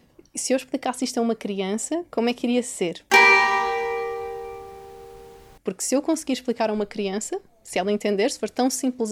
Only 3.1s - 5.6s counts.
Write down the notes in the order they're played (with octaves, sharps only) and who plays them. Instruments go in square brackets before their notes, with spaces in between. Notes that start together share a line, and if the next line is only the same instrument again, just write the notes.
[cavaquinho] G4 A#4 B5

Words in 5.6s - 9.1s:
Porque se eu conseguir explicar a uma criança, se ela entender, se for tão simples